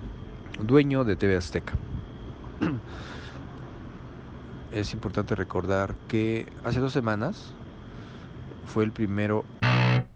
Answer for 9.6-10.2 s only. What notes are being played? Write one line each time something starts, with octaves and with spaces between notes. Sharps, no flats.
B1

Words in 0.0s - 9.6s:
dueño de TV Azteca. es importante recordar que hace dos semanas fue el primero